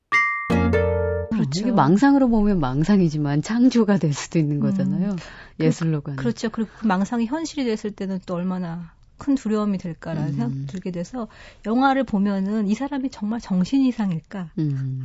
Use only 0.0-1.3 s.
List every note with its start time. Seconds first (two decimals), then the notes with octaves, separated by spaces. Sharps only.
0.12 D6 A#6 C7
0.50 F2 A#3 C#4
0.73 A4 A#4 D5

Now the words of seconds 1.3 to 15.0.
그렇죠. 이게 망상으로 보면 망상이지만 창조가 될 수도 있는 음. 거잖아요. 음. 예술로가. 그렇죠. 그리고 그 망상이 현실이 됐을 때는 또 얼마나 큰 두려움이 들까라는 음. 생각 들게 돼서 영화를 보면은 이 사람이 정말 정신 이상일까 음.